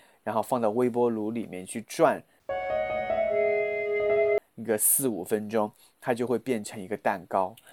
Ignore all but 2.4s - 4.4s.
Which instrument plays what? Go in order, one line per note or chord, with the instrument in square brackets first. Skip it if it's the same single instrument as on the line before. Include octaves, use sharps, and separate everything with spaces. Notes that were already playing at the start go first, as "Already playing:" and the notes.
[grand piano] C#5 [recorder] F#5
[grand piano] D#5
D#5
E5
[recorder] G#4
[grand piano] D#5
E5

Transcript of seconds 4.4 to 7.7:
一个四五分钟。它就会变成一个蛋糕，